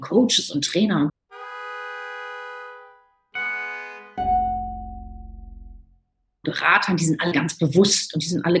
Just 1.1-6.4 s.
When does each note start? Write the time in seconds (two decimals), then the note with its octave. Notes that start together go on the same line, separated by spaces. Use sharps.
1.32 G#4 B4 G5
3.35 G#3 B3 F#5
4.18 F1 C2 F#5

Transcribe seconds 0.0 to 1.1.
Coaches und Trainern und